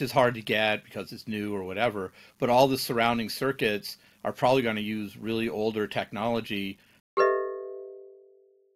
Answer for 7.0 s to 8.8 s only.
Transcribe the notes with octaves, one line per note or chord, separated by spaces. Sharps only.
G4 A4 B4 D#5 E5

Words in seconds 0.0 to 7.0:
is hard to get because it's new or whatever. But all the surrounding circuits are probably going to use really older technology,